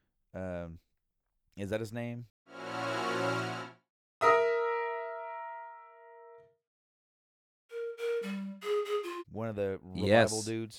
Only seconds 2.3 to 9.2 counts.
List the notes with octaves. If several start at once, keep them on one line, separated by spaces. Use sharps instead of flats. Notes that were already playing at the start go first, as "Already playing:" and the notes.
A#2 F3 C#4 E4 F#4 F6
A#4 E5 D#6
A#4
A#4
G3
G#4
G#4
F4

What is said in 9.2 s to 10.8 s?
One of the revival yes, dudes.